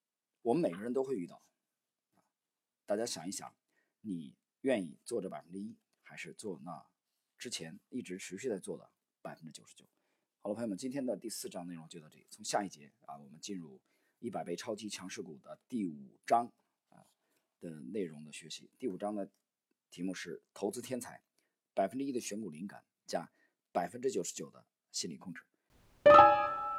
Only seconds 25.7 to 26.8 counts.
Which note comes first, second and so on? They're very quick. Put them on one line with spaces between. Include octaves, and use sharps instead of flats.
D5 D#6 E6 G#5